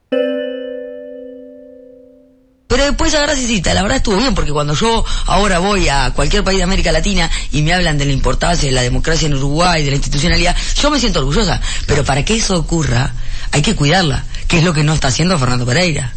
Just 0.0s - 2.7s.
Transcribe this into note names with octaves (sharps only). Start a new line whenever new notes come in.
C4 B4 C5 D5 A6 F#7